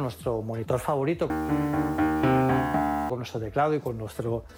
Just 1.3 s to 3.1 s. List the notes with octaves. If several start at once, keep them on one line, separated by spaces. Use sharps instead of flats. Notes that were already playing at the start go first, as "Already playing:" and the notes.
Already playing: D#2
D3
D#2
D#2
C3
D2
D2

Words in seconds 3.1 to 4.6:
con nuestro teclado y con nuestro